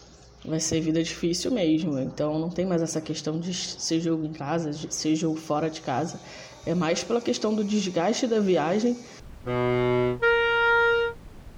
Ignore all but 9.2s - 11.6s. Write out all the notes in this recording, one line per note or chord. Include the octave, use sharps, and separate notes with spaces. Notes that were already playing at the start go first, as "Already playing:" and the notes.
B2
A#4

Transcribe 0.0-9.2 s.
vai ser vida difícil mesmo. Então não tem mais essa questão de ser jogo em casa, de ser jogo fora de casa. É mais pela questão do desgaste da viagem